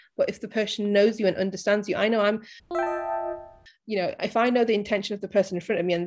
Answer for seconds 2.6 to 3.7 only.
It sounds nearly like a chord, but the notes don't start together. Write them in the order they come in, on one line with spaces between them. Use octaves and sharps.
F4 E5 G5 A5 D#5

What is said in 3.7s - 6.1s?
you know, if I know the intention of the person in front of me and